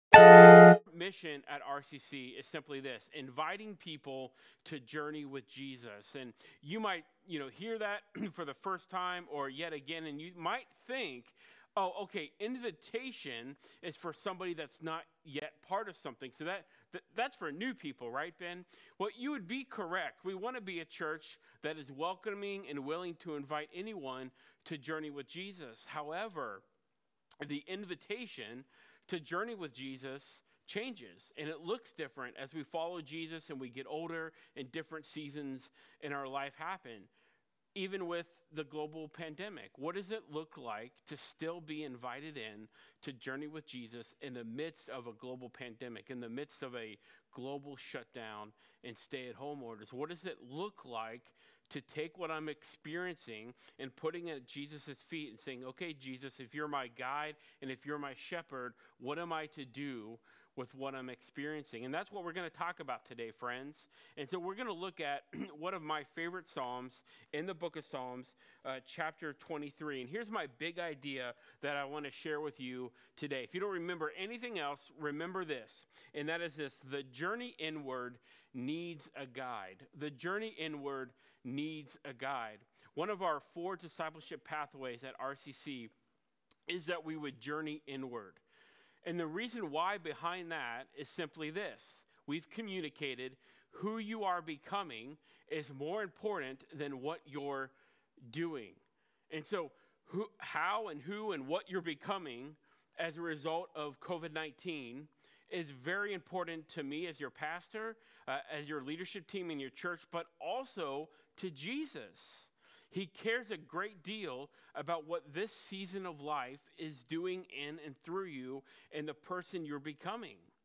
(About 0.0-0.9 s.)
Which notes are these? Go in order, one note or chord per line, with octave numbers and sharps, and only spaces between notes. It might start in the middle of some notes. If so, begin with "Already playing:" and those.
F3 G#4 A4 D#5 F5 F#5 A5